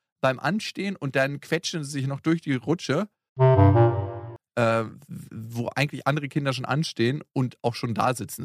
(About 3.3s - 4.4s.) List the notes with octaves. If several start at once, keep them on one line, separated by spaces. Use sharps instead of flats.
C3
G2
A#2